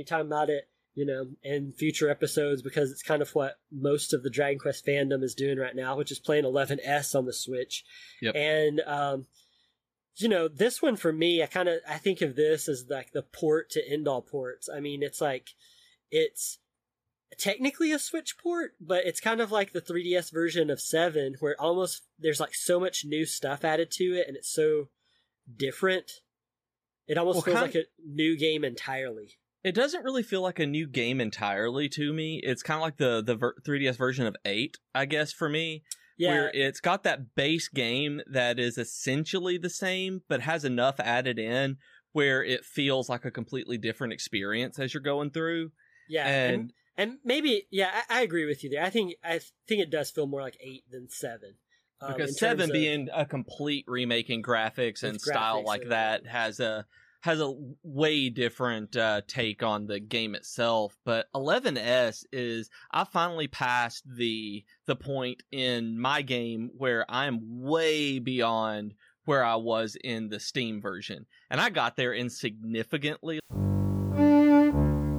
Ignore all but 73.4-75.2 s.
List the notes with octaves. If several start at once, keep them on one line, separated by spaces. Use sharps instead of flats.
G1
D4
D2